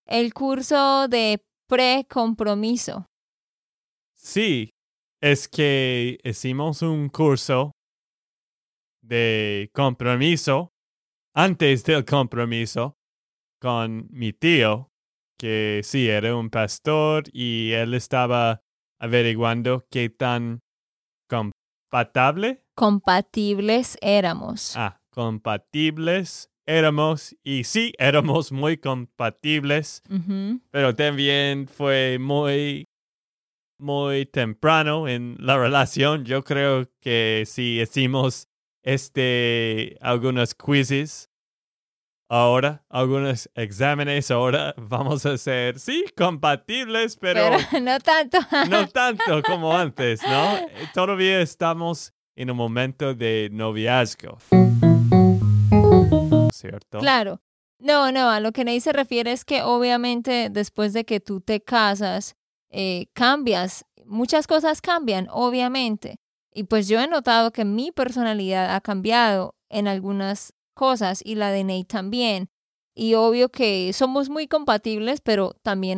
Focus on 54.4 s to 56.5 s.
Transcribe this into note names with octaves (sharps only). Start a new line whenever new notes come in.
A#2 F#3 F#4
A#2 E3 E4
G#2 F#3 F#4
G#2
E2 G#3 G#4
G#4
F#3 F#4
D#3
D#4
A#2 D#4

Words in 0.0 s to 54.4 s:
el curso de pre-compromiso. Sí, es que hicimos un curso de compromiso antes del compromiso con mi tío, que sí era un pastor y él estaba averiguando qué tan compatible. Compatibles éramos. Ah, compatibles éramos y sí éramos muy compatibles, pero también fue muy muy temprano en la relación. Yo creo que si hicimos este, algunos quizzes ahora, algunos exámenes ahora vamos a ser, sí, compatibles, pero, Pero no tanto. no tanto como antes, ¿no? Todavía estamos en un momento de noviazgo,